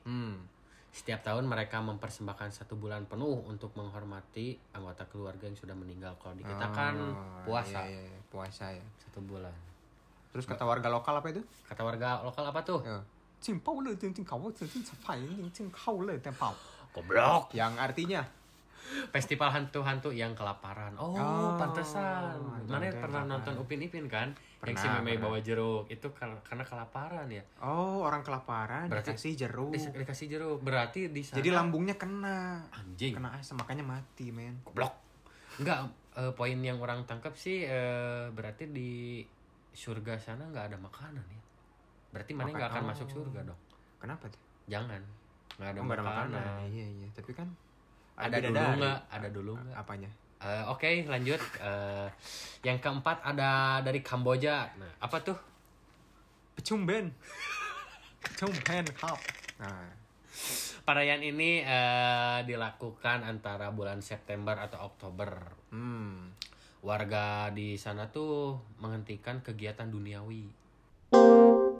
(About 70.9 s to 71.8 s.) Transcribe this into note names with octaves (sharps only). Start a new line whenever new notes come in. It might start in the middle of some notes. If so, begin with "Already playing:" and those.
A#3 C4 G4 C5